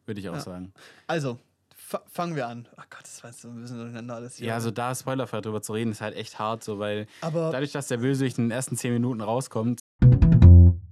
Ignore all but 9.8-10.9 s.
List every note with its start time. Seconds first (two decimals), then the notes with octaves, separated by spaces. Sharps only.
10.02 B2
10.12 F#2
10.22 E3
10.32 A#2
10.42 F2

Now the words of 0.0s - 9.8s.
würde ich auch Ja. sagen. Also, fa- fangen wir an. Ach Gott, das war jetzt so ein bisschen durcheinander alles hier. Ja, also da spoilerfrei drüber zu reden, ist halt echt hart, so weil Aber- dadurch, dass der Bösewicht in den ersten zehn Minuten rauskommt,